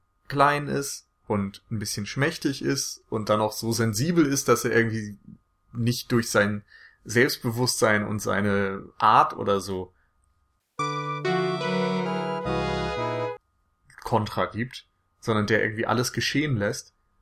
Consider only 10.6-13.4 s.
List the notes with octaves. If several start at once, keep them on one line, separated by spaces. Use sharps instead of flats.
D3 B4 D6
F3 F#4 E5 D6
F#3 A#4 B4
E4 G#4 F6
C2 E3 F#4 G#4 D#5 F5 D#6
A#2 D#4 E4